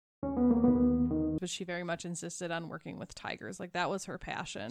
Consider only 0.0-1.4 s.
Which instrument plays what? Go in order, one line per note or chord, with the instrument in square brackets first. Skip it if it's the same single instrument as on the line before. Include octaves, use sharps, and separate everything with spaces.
[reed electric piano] D#2 C#4
B3
A#3
D#2 B3
D#3